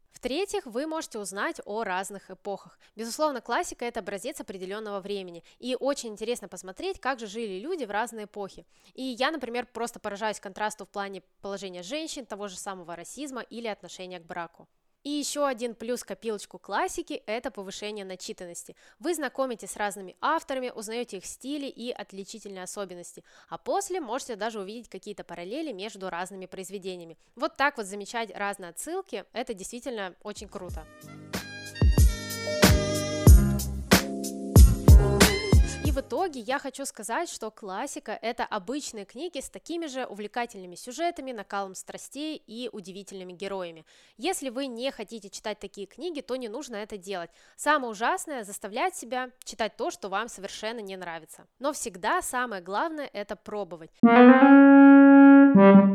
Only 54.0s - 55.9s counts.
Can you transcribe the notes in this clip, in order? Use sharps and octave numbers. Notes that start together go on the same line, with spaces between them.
A#3
B3
C4
C#4
G3
G3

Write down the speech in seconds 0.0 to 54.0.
В-третьих, вы можете узнать о разных эпохах. Безусловно, классика– это образец определенного времени, и очень интересно посмотреть, как же жили люди в разные эпохи. И я, например, просто поражаюсь контрасту в плане положения женщин, того же самого расизма или отношения к браку. И еще один плюс копилочку классики– это повышение начитанности. Вы знакомитесь с разными авторами, узнаете их стили и отличительные особенности, а после можете даже увидеть какие-то параллели между разными произведениями. Вот так вот замечать разные отсылки– это действительно очень круто. В итоге я хочу сказать, что классика– это обычные книги с такими же увлекательными сюжетами, накалом страстей и удивительными героями. Если вы не хотите читать такие книги, то не нужно это делать. Самое ужасное– заставлять себя читать то, что вам совершенно не нравится. Но всегда самое главное– это пробовать.